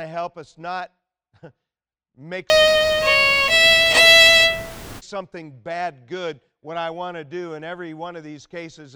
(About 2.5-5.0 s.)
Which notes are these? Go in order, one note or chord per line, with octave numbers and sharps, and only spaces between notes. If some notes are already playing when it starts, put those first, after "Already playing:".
Already playing: D#5
C#5
E5
E5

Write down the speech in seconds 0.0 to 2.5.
to help us not make